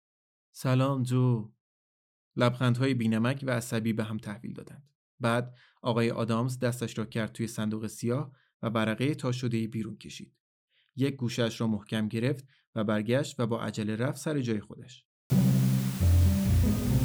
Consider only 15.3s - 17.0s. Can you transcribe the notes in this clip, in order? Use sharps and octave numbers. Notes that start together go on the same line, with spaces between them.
C3 F#3 G3
F1 F2 C4 D4
G3
A#1 F2
G#1 G#3 B3
A#1 C3